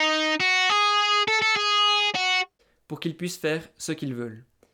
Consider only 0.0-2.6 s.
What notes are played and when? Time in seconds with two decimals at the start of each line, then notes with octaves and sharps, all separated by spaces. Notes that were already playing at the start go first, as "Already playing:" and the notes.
Already playing: D#4
0.40 F#4
0.70 G#4
1.28 A4
1.42 A4
1.56 G#4
2.15 F#4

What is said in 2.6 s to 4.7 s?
pour qu'ils puissent faire ce qu'ils veulent.